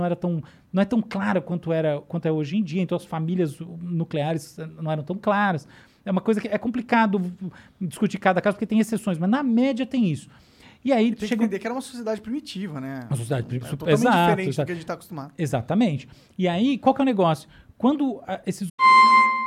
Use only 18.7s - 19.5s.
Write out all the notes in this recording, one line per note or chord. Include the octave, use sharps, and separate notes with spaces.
C6